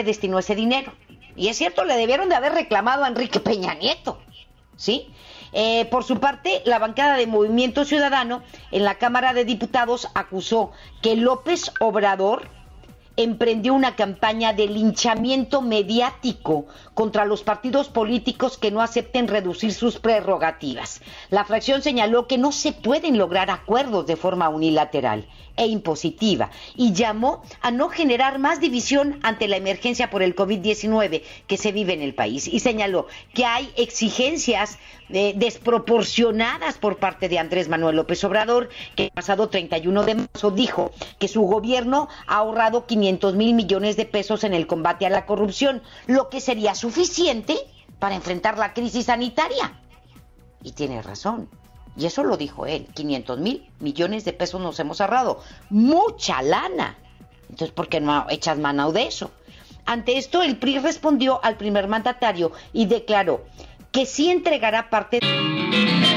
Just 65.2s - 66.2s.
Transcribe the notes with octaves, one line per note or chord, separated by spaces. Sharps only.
C#3 G3 C#4
D#3
A2 F#3
G#3 A#3 B4 C5
D3 F3 A3 B3 C4
B1 A3 C#4 F4 D#5 C6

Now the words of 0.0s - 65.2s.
destinó ese dinero. Y es cierto, le debieron de haber reclamado a Enrique Peña Nieto, ¿sí? Eh, por su parte, la bancada de Movimiento Ciudadano en la Cámara de Diputados acusó que López Obrador emprendió una campaña de linchamiento mediático contra los partidos políticos que no acepten reducir sus prerrogativas. La fracción señaló que no se pueden lograr acuerdos de forma unilateral e impositiva y llamó a no generar más división ante la emergencia por el COVID-19 que se vive en el país y señaló que hay exigencias eh, desproporcionadas por parte de Andrés Manuel López Obrador, que el pasado 31 de marzo dijo que su gobierno ha ahorrado 500 mil millones de pesos en el combate a la corrupción, lo que sería suficiente para enfrentar la crisis sanitaria. Y tiene razón. Y eso lo dijo él, 500 mil millones de pesos nos hemos ahorrado. Mucha lana. Entonces, ¿por qué no echas mano de eso? Ante esto, el PRI respondió al primer mandatario y declaró que sí entregará parte